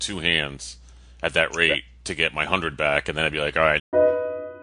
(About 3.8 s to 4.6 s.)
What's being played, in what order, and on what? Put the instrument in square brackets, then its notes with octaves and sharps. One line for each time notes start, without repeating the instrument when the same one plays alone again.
[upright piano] B4 D#5